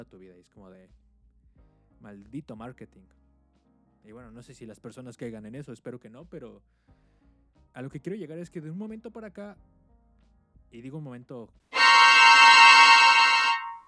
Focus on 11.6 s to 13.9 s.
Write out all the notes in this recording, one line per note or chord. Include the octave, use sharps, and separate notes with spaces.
A#5 C6 C#6 E6 F6 G6